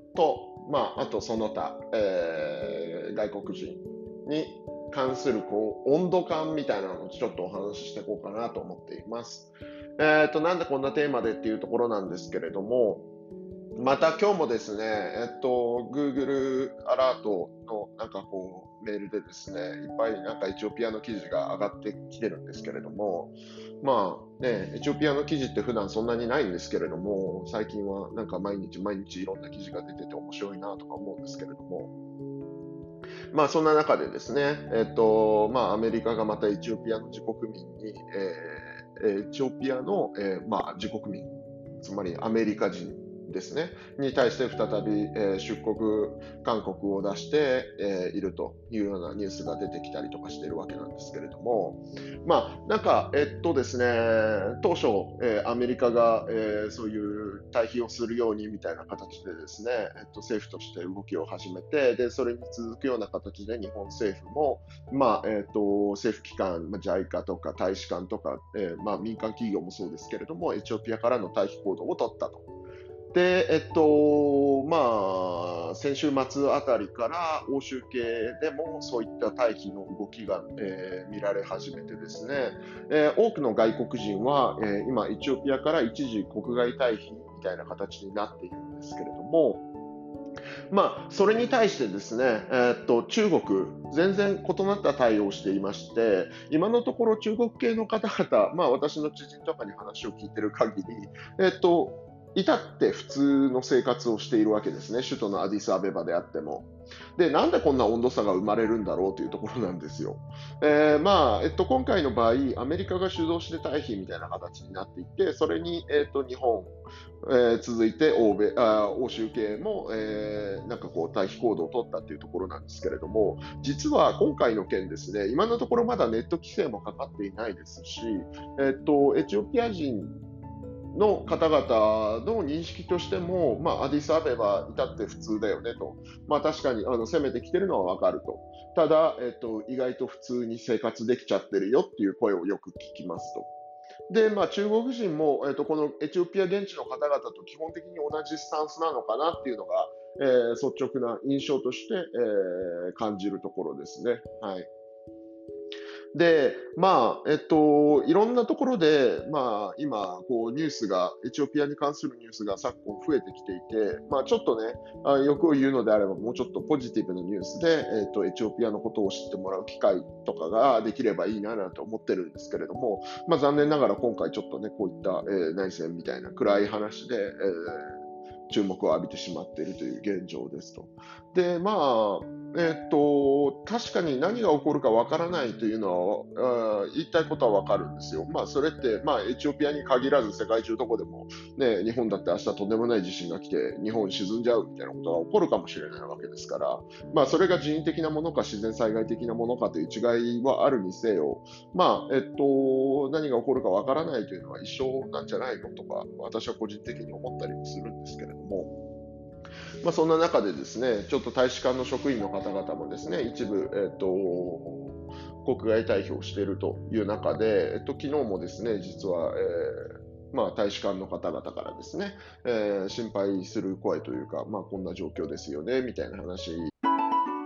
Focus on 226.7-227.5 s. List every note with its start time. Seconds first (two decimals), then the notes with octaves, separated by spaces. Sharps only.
226.83 C#4 E4 B4 B5
226.98 A5
227.11 B5
227.26 D4 F#4